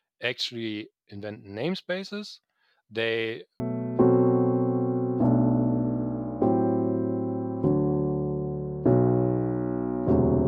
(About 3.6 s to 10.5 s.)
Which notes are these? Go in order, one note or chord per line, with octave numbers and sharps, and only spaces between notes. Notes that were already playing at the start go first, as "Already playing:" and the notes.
Already playing: B2 F#3 A3
B2 F#3 C4 F#4 A4
B1 B2 A3 D4
A2 F#3 C4 G4
D2 D3 F#3
B1 B2 F#3
E1 D2 C3 F#3